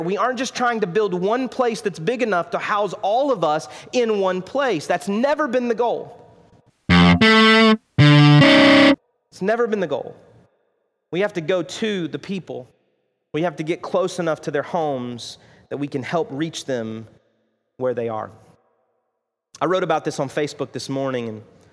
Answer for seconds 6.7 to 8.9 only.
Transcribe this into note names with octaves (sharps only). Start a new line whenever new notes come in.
F2
A3
D3
C#4 D#4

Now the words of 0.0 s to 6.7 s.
We aren't just trying to build one place that's big enough to house all of us in one place. That's never been the goal.